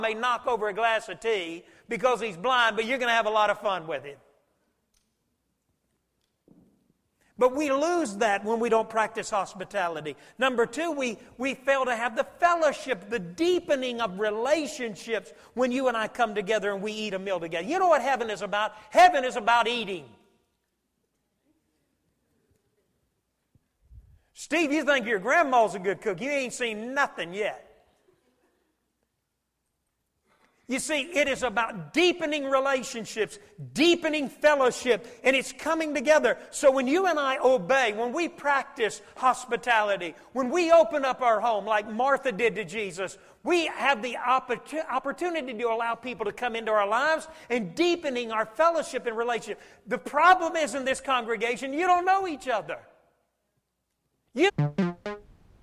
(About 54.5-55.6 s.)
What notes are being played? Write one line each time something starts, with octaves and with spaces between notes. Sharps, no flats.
D3
G3
F3
G#3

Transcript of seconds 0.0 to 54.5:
may knock over a glass of tea because he's blind, but you're going to have a lot of fun with him. But we lose that when we don't practice hospitality. Number two, we, we fail to have the fellowship, the deepening of relationships when you and I come together and we eat a meal together. You know what heaven is about? Heaven is about eating. Steve, you think your grandma's a good cook. You ain't seen nothing yet. You see, it is about deepening relationships, deepening fellowship, and it's coming together. So when you and I obey, when we practice hospitality, when we open up our home like Martha did to Jesus, we have the opportunity to allow people to come into our lives and deepening our fellowship and relationship. The problem is in this congregation, you don't know each other. You